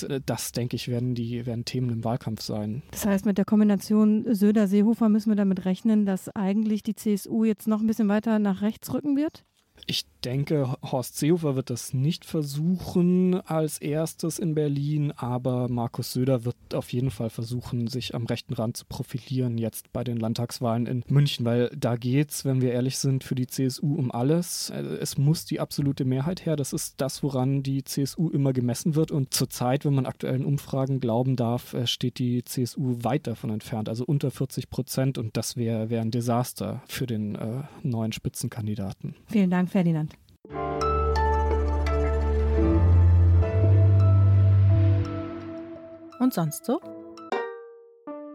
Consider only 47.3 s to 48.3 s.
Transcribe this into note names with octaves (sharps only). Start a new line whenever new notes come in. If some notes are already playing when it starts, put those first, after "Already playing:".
G4 A#4
D4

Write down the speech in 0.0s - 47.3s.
Äh, das, denke ich, werden die werden Themen im Wahlkampf sein. Das heißt, mit der Kombination Söder-Seehofer müssen wir damit rechnen, dass eigentlich die CSU jetzt noch ein bisschen weiter nach rechts rücken wird? Ich denke, Horst Seehofer wird das nicht versuchen als erstes in Berlin, aber Markus Söder wird auf jeden Fall versuchen, sich am rechten Rand zu profilieren jetzt bei den Landtagswahlen in München, weil da geht's, wenn wir ehrlich sind, für die CSU um alles. Es muss die absolute Mehrheit her. Das ist das, woran die CSU immer gemessen wird. Und zurzeit, wenn man aktuellen Umfragen glauben darf, äh, steht die CSU weit davon entfernt, also unter 40 Prozent. Und das wäre wär ein Desaster für den äh, neuen Spitzenkandidaten. Vielen Dank, Ferdinand. Und sonst so?